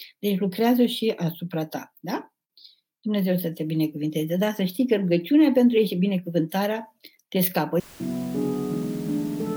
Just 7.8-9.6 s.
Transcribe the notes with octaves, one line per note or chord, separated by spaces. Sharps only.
C#3 F#3 B3 E4
D3 F#3 B3 D4 G#4
E3 G#3 B3 D#4
E3 A3 D4
C#3 F3 G#3 A4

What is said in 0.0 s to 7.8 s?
Deci lucrează și asupra ta, da? Dumnezeu să te binecuvinteze, dar să știi că rugăciunea pentru ei și binecuvântarea te scapă.